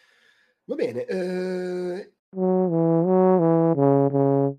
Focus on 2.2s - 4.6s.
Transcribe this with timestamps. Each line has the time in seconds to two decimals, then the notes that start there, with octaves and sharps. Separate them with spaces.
2.35 F#3
2.70 E3
3.06 F#3
3.40 E3
3.76 C#3
4.11 C#3